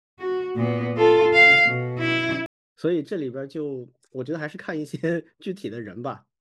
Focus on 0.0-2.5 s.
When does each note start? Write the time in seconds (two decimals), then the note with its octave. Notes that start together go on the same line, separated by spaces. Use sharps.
0.19 F#4
0.56 A#2 B3
0.97 F4 A4
1.33 F5
1.66 B2
1.99 E4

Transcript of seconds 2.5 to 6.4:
所以这里边就我觉得还是看一些 具体的人吧。